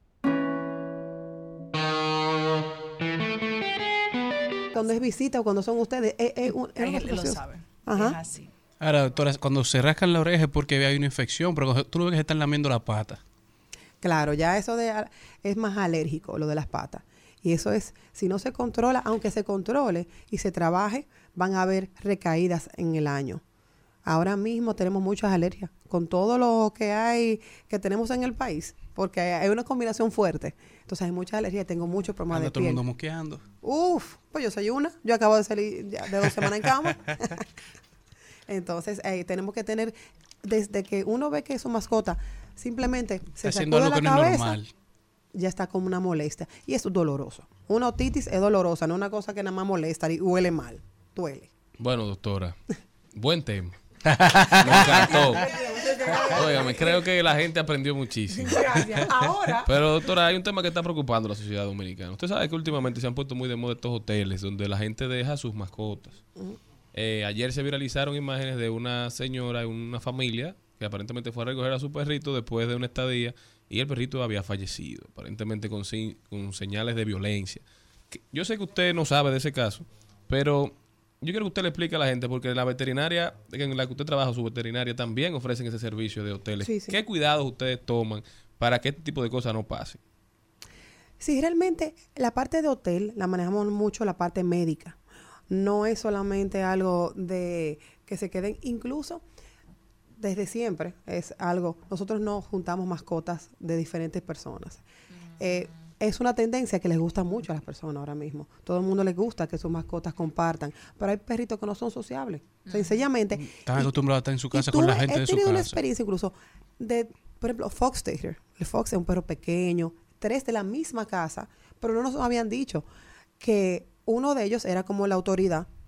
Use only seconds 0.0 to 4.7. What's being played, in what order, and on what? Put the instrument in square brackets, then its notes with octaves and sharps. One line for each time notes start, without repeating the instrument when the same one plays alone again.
[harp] E3 C#4
[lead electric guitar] D#3
[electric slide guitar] E3
A3
A3
G4
G#4
B3
D5
G4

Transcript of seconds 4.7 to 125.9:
cuando es visita o cuando son ustedes. eh, eh, un- una lo sabe. Ajá. Es así. Ahora, doctora, cuando se rascan la oreja es porque hay una infección, pero tú lo ves que se están lamiendo la pata. Claro, ya eso de es más alérgico, lo de las patas. Y eso es, si no se controla, aunque se controle y se trabaje, van a haber recaídas en el año. Ahora mismo tenemos muchas alergias con todo lo que hay que tenemos en el país, porque hay una combinación fuerte. Entonces hay muchas alergias, tengo muchos problemas Anda de todo el piel. mundo mosqueando. Uf, pues yo soy una. Yo acabo de salir de dos semanas en cama. Entonces, eh, tenemos que tener, desde que uno ve que su mascota simplemente se Está haciendo sacude algo la que no es cabeza, normal. ya está como una molestia. Y es doloroso. Una otitis es dolorosa, no una cosa que nada más molesta y huele mal. Duele. Bueno, doctora, buen tema. Me encantó. Óigame, creo que la gente aprendió muchísimo. Gracias. Ahora, Pero doctora, hay un tema que está preocupando a la sociedad dominicana. Usted sabe que últimamente se han puesto muy de moda estos hoteles donde la gente deja sus mascotas. Eh, ayer se viralizaron imágenes de una señora y una familia que aparentemente fue a recoger a su perrito después de una estadía y el perrito había fallecido, aparentemente con, señales de violencia. Que- Yo sé que usted no sabe de ese caso, pero yo quiero que usted le explique a la gente porque la veterinaria en la que usted trabaja, su veterinaria, también ofrecen ese servicio de hoteles. Sí, sí. ¿Qué cuidados ustedes toman para que este tipo de cosas no pasen? Sí, realmente la parte de hotel la manejamos mucho la parte médica. No es solamente algo de que se queden, incluso desde siempre es algo, nosotros no juntamos mascotas de diferentes personas. Eh, es una tendencia que les gusta mucho a las personas ahora mismo. Todo el mundo les gusta que sus mascotas compartan, pero hay perritos que no son sociables. Sencillamente, Están acostumbrados a estar en su y casa con la gente he de su tenido una experiencia incluso de, por ejemplo, Fox Terrier. El Fox es un perro pequeño, tres de la misma casa, pero no nos habían dicho que uno de ellos era como la autoridad.